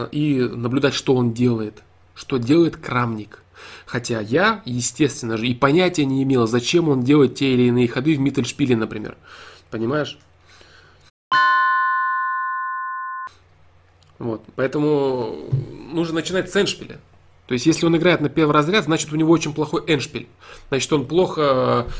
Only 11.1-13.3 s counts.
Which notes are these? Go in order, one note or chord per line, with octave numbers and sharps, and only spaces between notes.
C6 F#6 A6